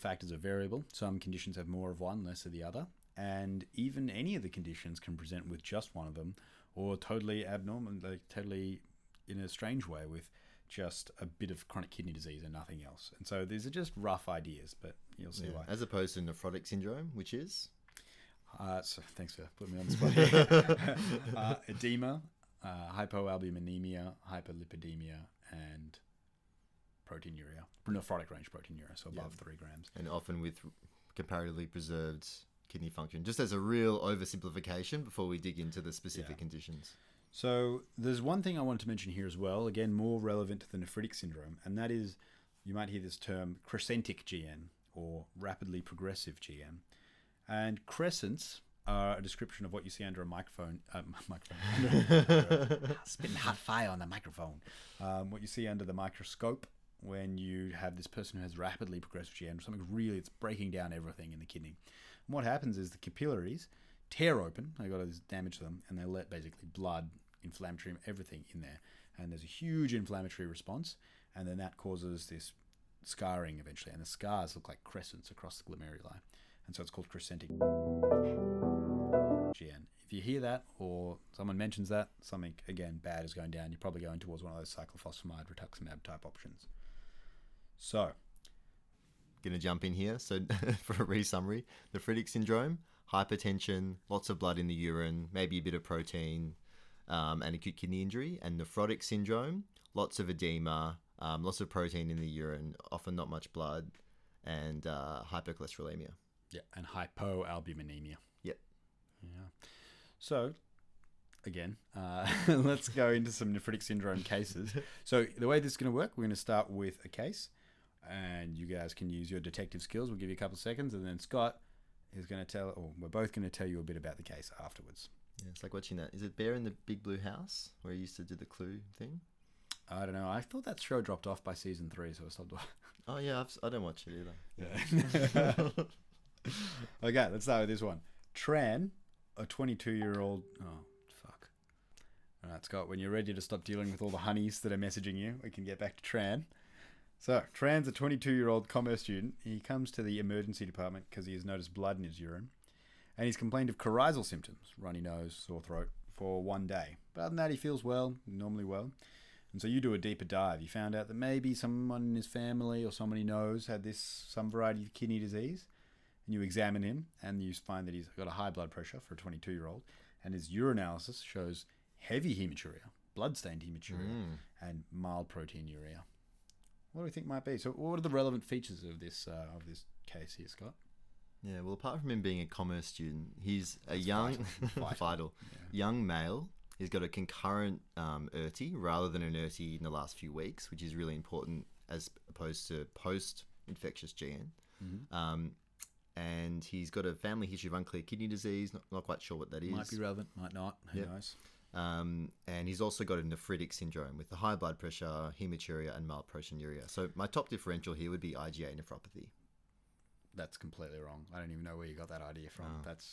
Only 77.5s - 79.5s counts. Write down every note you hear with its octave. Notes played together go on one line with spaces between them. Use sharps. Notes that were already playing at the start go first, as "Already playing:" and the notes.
Already playing: E2 G3
E2 B4 E5
E2
B4
B2 A4 D5
G3
E2
B2
B2 B4 E5
D4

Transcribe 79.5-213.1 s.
GN. If you hear that or someone mentions that, something again bad is going down. You're probably going towards one of those cyclophosphamide rituximab type options. So, Going to jump in here. So, for a re summary, nephritic syndrome, hypertension, lots of blood in the urine, maybe a bit of protein, um, and acute kidney injury. And nephrotic syndrome, lots of edema, um, lots of protein in the urine, often not much blood, and uh, hypercholesterolemia. yeah, and hypoalbuminemia. Yeah. So, again, uh, let's go into some nephritic syndrome cases. So, the way this is going to work, we're going to start with a case, and you guys can use your detective skills. We'll give you a couple of seconds, and then Scott is going to tell, or we're both going to tell you a bit about the case afterwards. Yeah, it's like watching that. Is it Bear in the Big Blue House where he used to do the clue thing? I don't know. I thought that show dropped off by season three, so I stopped. watching. Oh yeah, I've, I don't watch it either. Yeah. okay, let's start with this one. Tran, a 22 year old. Oh, fuck. All right, Scott, when you're ready to stop dealing with all the honeys that are messaging you, we can get back to Tran. So, Tran's a 22 year old commerce student. He comes to the emergency department because he has noticed blood in his urine. And he's complained of coryzal symptoms runny nose, sore throat for one day. But other than that, he feels well, normally well. And so you do a deeper dive. You found out that maybe someone in his family or someone he knows had this some variety of kidney disease. And you examine him, and you find that he's got a high blood pressure for a 22 year old, and his urinalysis shows heavy hematuria, blood-stained hematuria, and mild proteinuria. What do we think might be? So, what are the relevant features of this uh, of this case here, Scott? Yeah, well, apart from him being a commerce student, he's a young, vital. vital, young male. He's got a concurrent um, rather than an URTI in the last few weeks, which is really important as opposed to post-infectious GN. Mm-hmm. Um, and he's got a family history of unclear kidney disease. Not, not quite sure what that is. Might be relevant, might not. Who Yep. knows? Um, and he's also got a nephritic syndrome with the high blood pressure, hematuria, and mild proteinuria. So my top differential here would be IgA nephropathy. That's completely wrong. I don't even know where you got that idea from. Oh, That's